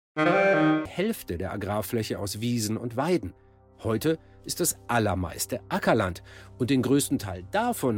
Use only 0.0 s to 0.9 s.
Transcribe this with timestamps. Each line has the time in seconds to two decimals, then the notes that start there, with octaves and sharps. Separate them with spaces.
0.17 D#3
0.26 F3
0.33 G3
0.54 D#3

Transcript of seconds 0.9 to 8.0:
Hälfte der Agrarfläche aus Wiesen und Weiden. Heute ist das allermeiste Ackerland und den größten Teil davon